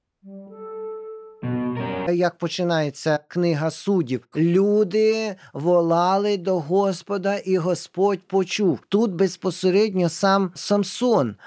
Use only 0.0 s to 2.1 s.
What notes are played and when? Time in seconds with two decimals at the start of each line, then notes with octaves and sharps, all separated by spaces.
0.23 G3
0.49 A4
1.43 B2 F#4
1.77 G3 C#4 A#4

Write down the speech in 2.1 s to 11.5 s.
як починається книга суддів? Люди волали до Господа, і Господь почув. Тут безпосередньо сам Самсон